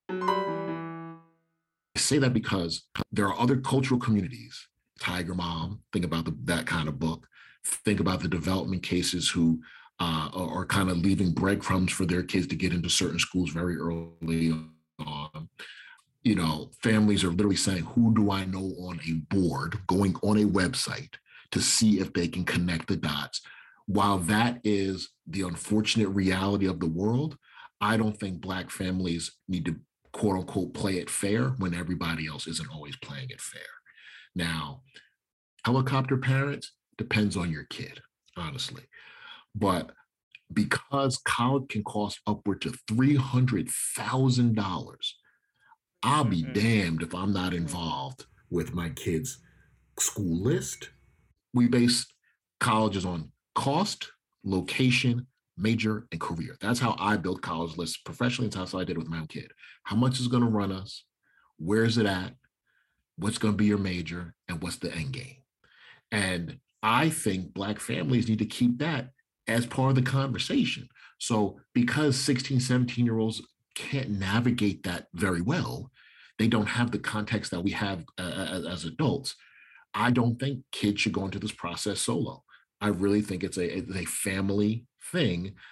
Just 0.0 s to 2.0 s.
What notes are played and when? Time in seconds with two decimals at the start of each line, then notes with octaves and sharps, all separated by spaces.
0.09 F#3
0.21 C6
0.28 G3 B5
0.47 E3
0.68 E3